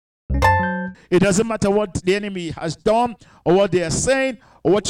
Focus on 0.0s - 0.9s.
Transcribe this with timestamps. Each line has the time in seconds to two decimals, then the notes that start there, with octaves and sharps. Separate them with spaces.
0.30 C2 C#4
0.42 F#2 C5 A5 C6
0.59 F#3 G6